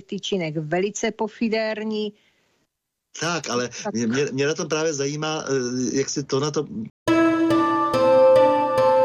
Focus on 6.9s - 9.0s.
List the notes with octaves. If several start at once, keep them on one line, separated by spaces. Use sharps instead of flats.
E4
D4
C4
D4
C4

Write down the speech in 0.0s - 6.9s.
tyčinek velice pofidérní, tak, ale mě, mě na tom právě zajímá, eh, jak si to na to,